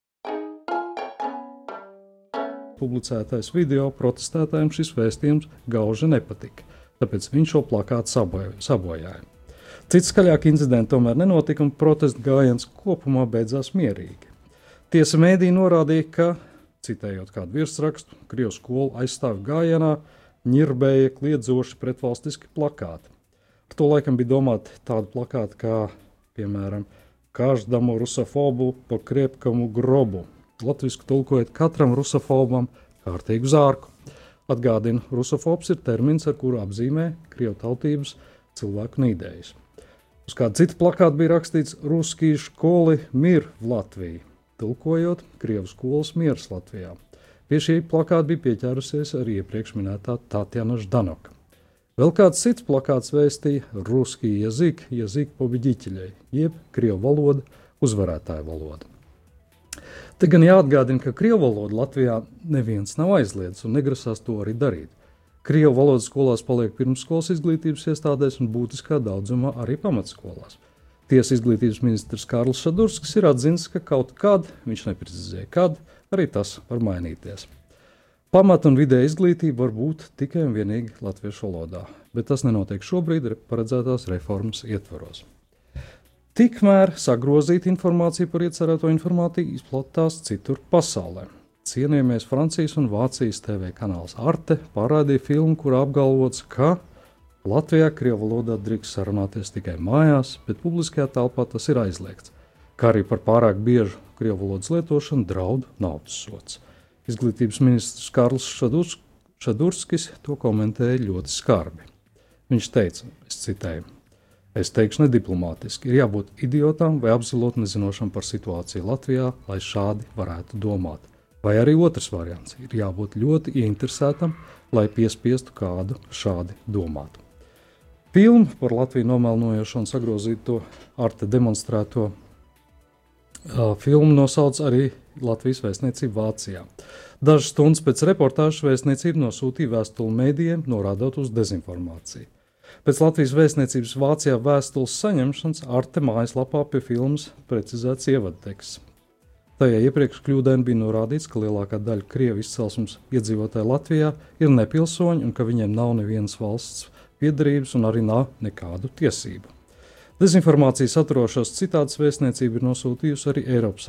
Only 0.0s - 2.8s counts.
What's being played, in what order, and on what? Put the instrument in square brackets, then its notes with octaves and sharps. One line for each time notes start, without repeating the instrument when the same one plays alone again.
[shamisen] D#4 G#4 G5
F4 G#5
C#5 G5
B3 C#4 G#5
G3
A3 B3 C#4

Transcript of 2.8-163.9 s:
publicētais video, protestētājiem šis vēstījums gauži nepatika, tāpēc viņš šo plakātu sabojāja. Cits skaļāk incidents tomēr nenotika, un protestu gājiens kopumā beidzās mierīgi. Tiesa mēdī norādīja, ka, citējot kādu virsrakstu, Krievijas skolu aizstāvju gājienā ņirbēja kliedzoši pretvalstiski plakāti. Ar to laikam bija domāti tādi plakāti kā, piemēram, Každamu rusofobu pa kriepkamu grobu. Latvijasiski tulkojot katram rusofobam kārtīgu zārku. Atgādinu, rusofobs ir termins, ar kuru apzīmē krievu tautības cilvēku nīdējas. Uz kāda cita plakāta bija rakstīts Ruskija skoli mir Latviju tulkojot Krievijas skolas mieras Latvijā. Pie šī plakāta bija pieķērusies arī iepriekš minētā Tatjana Ždanoka. Vēl kāds cits plakāts vēstīja Ruski jezik, jezik pobiģiķiļai, jeb Krievu valoda, uzvarētāja valoda. Te gan jāatgādina, ka Krievu valodu Latvijā neviens nav aizliedzis un negrasās to arī darīt. Krievu valodas skolās paliek pirmsskolas izglītības iestādēs un būtiskā daudzumā arī pamatskolās. Tiesa izglītības ministrs Kārlis Šadurskis ir atzīmis, ka kaut kad, viņš neprecizēja, kad arī tas var mainīties. Pamata un vidēja izglītība var būt tikai un vienīgi latviešu valodā, bet tas nenotiek šobrīd paredzētās reformas ietvaros. Tikmēr sagrozīta informācija par iecerēto informāciju izplatās citur pasaulē. Cienījamies Francijas un Vācijas TV kanāls Arte parādīja filmu, kur apgalvots, ka Latvijā krievu valodā drīkst sarunāties tikai mājās, bet publiskajā telpā tas ir aizliegts, kā arī par pārāk biežu krievu valodas lietošanu draud naudas sots. Izglītības ministrs Kārls Šadurs, Šadurskis to komentēja ļoti skarbi. Viņš teica, es citēju, Es teikšu nediplomātiski, ir jābūt idiotam vai absolūti nezinošam par situāciju Latvijā, lai šādi varētu domāt. Vai arī otrs variants- ir jābūt ļoti ieinteresētam, lai piespiestu kādu šādi domāt. Filmu par Latviju nomelnojošo un sagrozīto arte demonstrēto uh, filmu nosauc arī Latvijas vēstniecība Vācijā. Dažas stundas pēc reportāžas vēstniecība nosūtīja vēstuli mēdījiem, norādot uz dezinformāciju. Pēc Latvijas vēstniecības Vācijā vēstules saņemšanas Arte mājaslapā pie filmas precizēts ievadteksts. Tajā iepriekš kļūdaini bija norādīts, ka lielākā daļa krievu izcelsmes iedzīvotāju Latvijā ir nepilsoņi un ka viņiem nav nevienas valsts piedarības un arī nav nekādu tiesību. Dezinformācijas atrošos citātas vēstniecība ir nosūtījusi arī Eiropas